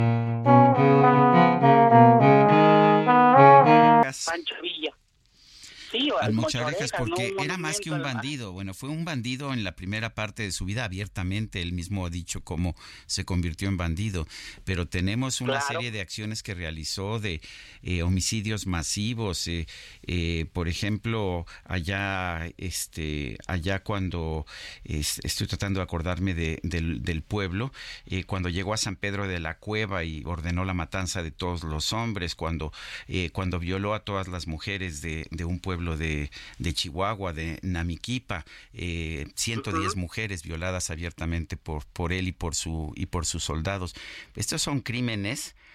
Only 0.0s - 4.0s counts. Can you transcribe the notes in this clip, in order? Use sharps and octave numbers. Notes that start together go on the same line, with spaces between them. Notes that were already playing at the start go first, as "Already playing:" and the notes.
Already playing: A#2
B2 C#4
C#3 B3
B3
F3
C#3 A#3
B2 A#3
C#3 G#3
D#3
B3
C#3 C#4
D#3 A#3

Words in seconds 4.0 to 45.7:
Pancho Villa. Sí, o Al Mochaorejas ¿no? porque Un era más que un bandido. Bueno, fue un bandido en la primera parte de su vida abiertamente. Él mismo ha dicho cómo se convirtió en bandido. Pero tenemos una Claro. serie de acciones que realizó de eh, homicidios masivos. eh, eh, por ejemplo, allá, este, allá cuando es- estoy tratando de acordarme de- del, del pueblo, cuando llegó a San Pedro de la Cueva y ordenó la matanza de todos los hombres, cuando, eh, cuando violó a todas las mujeres de, de un pueblo de, de Chihuahua, de Namiquipa, eh, 110 mujeres violadas abiertamente por, por él y por, su, y por sus soldados. Estos son crímenes